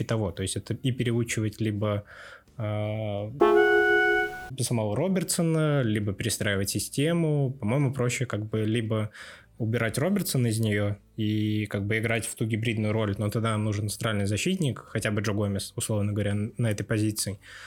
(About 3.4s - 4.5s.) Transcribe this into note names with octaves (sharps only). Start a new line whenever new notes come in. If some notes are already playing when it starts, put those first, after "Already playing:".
A3 F4 G#4
F#5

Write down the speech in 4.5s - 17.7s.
самого Робертсона, либо перестраивать систему. По-моему, проще как бы либо убирать Робертсона из нее и как бы играть в ту гибридную роль, но тогда нам нужен центральный защитник, хотя бы Джо Гомес, условно говоря, на этой позиции